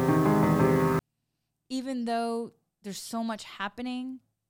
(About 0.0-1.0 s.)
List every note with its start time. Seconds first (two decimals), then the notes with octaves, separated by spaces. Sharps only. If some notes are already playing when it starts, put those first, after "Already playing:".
Already playing: E2 C3
0.08 D#3
0.25 G#3
0.43 E2
0.59 C3